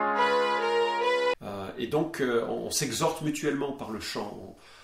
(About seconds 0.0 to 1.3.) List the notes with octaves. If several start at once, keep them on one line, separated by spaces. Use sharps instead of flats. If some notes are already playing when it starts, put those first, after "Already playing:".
Already playing: G#3 C#4 F4
B4
A#4
B4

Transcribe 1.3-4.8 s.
et donc, on, s'exhorte mutuellement par le chant